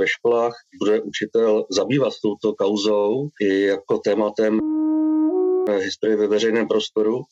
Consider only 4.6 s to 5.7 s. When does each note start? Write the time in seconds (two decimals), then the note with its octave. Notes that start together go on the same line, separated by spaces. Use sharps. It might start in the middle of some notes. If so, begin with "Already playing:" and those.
Already playing: D#4
5.30 F#4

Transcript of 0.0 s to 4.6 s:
ve školách bude učitel zabývat touto kauzou i jako tématem